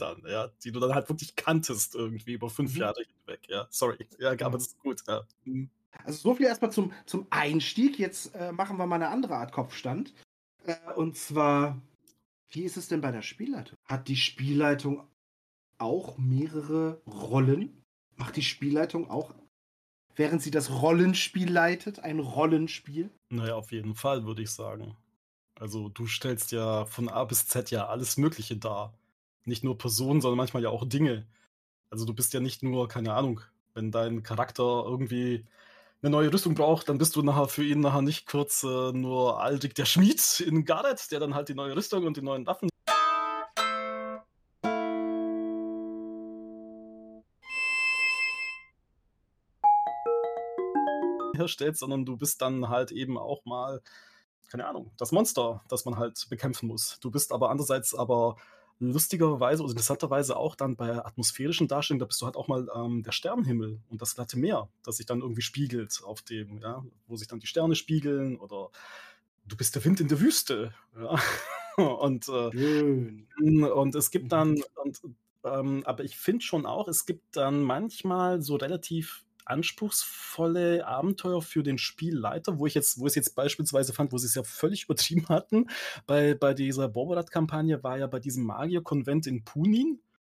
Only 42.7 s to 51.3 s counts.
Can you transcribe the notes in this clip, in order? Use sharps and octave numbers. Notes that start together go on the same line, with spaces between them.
D#4 E4 A4 A5
A3 C5 E6
A3 E4 F5
C6 E7
G#5
F5
A#4
F5
F5
F#4
D4
D5
F4
D#6